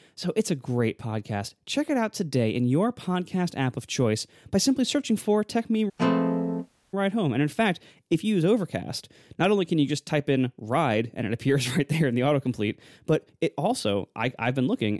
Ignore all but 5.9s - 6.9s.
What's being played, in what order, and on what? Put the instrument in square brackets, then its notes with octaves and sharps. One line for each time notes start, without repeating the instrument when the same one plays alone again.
[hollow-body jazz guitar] F3 G#3 A3 C4 B4 C5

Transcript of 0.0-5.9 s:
So it's a great podcast. Check it out today in your podcast app of choice by simply searching for Techmeme